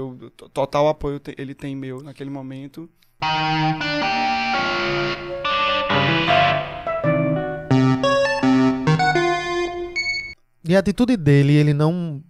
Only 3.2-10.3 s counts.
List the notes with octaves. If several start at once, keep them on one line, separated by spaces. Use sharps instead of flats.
D#3
D4
A#3 G5
F4 C#5
C#5
G2 D4
G2 C#3 G#3 B4
E3
G1 F3 G3 E5 F5
E5
C3 D#3 E3 D5
F#4
C3
C#5
A5
C3
D#3
F#5
F4
C#7